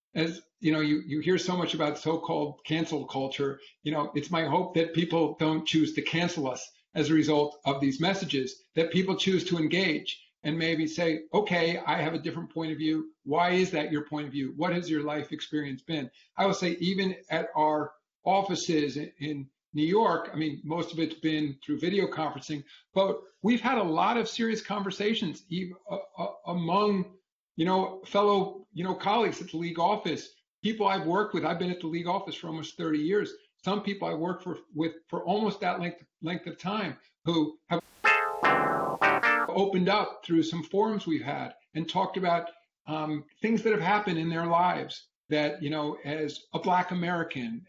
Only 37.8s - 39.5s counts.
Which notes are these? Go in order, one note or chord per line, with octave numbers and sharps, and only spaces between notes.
G#4 A4 C5 D#5 F5 A5
C#2 F#2 D3 E3 C4
A2 D3 G3 D#4 F#4 G4
A#3 D4 A4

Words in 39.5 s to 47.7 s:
opened up through some forums we've had and talked about um, things that have happened in their lives that you know as a black american